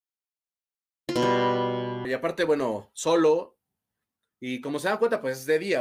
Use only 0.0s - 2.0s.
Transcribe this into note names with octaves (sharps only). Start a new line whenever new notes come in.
F4
B2
G3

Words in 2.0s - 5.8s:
Y aparte, bueno, solo. Y como se dan cuenta, pues es de día.